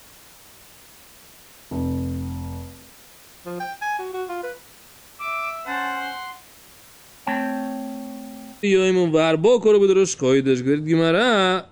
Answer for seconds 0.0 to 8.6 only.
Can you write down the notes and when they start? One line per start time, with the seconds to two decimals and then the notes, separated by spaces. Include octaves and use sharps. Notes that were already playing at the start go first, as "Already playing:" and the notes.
1.71 F1
3.46 F3
3.60 G5
3.82 G#5
3.99 F#4
4.14 F#4
4.29 F4
4.43 B4
5.19 E5 D6
5.66 C#4 C5 F#5 A5
5.99 C6
7.27 A3 C4 C#5 G5 A5